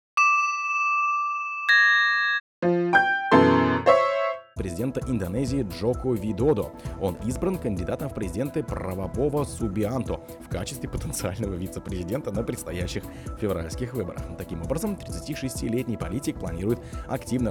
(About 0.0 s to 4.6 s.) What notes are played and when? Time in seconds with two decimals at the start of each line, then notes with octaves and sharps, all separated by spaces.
0.17 D6 E7
1.69 G#6 A#6
2.62 F3
2.93 G5 G6
3.31 F#2 B2 E3 A4 C6
3.86 C5 C#5 E5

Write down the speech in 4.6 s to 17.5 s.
президента Индонезии Джоко Видодо. Он избран кандидатом в президенты Правобова Субианто в качестве потенциального вице-президента на предстоящих февральских выборах. Таким образом, 36-летний политик планирует активно